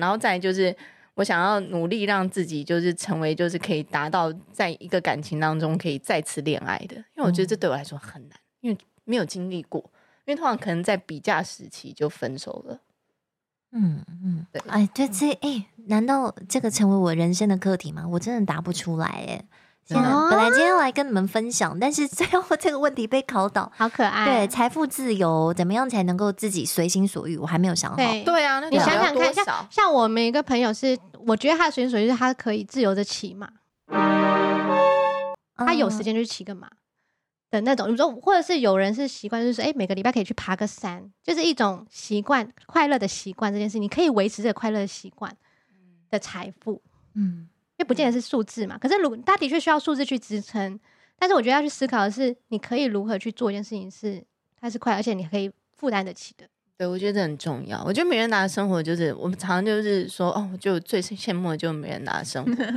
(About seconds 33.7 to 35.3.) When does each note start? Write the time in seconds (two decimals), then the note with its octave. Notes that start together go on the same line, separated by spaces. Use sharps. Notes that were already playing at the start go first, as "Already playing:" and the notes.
33.92 D#3 G3 D#4 G4 D#5
34.70 C#5 A5